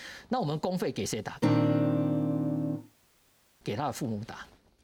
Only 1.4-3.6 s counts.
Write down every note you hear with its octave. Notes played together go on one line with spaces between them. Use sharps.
A#2 D#3 C4 D4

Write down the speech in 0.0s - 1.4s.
那我们公费给谁打？